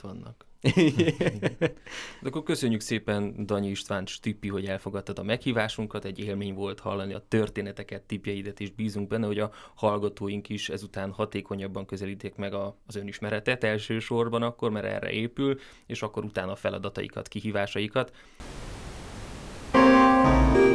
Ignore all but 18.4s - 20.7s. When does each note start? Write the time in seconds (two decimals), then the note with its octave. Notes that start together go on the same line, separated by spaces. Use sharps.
19.75 A#3 C4 G4 C5 C#5 G5 C6
20.24 A#1 A2 C#3 D#4
20.54 A#3 F4 G4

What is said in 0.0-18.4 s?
vannak. De akkor köszönjük szépen Danyi István Stippi, hogy elfogadtad a meghívásunkat, egy élmény volt hallani a történeteket, tipjeidet, és bízunk benne, hogy a hallgatóink is ezután hatékonyabban közelíték meg a, az önismeretet elsősorban akkor, mert erre épül, és akkor utána a feladataikat, kihívásaikat.